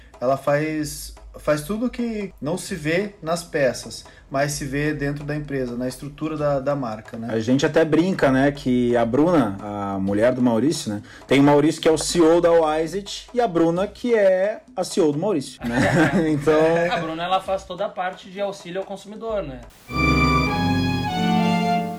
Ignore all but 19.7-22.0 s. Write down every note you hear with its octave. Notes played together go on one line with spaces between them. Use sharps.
C#2 C3 D#3 G#3 B3 D6
G1 F2 C3 G#5
G#2 F3 A3 D4 F#5
F5